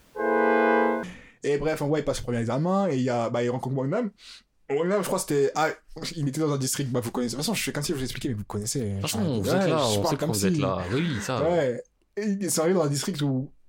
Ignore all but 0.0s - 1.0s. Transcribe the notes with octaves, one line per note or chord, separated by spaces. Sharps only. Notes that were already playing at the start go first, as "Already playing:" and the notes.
A#3 E4 G#4 A4 B4 C5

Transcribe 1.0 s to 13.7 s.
Et bref, on voit, il passe le premier examen et il, y a, bah, il rencontre Wang Nam. Wang Nam, je crois, c'était. Ah, il était dans un district, bah, vous connaissez. De toute façon, je fais comme si je vous expliquais, mais vous connaissez. Façon, Ouais, vous êtes là, je on sait que comme vous êtes si- là. Oui, ça. Ouais. Et c'est arrivé dans un district où